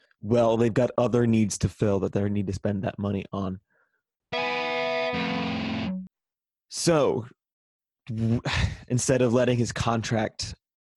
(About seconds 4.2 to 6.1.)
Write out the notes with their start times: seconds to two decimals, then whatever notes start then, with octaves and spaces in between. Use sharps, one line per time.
4.33 B3 E5 G#5
5.13 F2 A2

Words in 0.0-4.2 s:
well, they've got other needs to fill that they need to spend that money on.